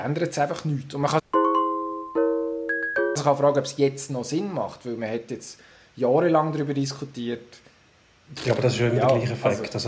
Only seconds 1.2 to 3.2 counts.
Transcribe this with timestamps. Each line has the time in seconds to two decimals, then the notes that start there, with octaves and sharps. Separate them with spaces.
1.34 E4 G#4 C5 C6
1.45 C#6
1.55 C6
2.15 E4 A#4 C#5
2.69 G#6
2.83 G#6
2.96 F4 G#4 C#5 G6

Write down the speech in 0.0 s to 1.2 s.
ändert es einfach nichts. Und man kann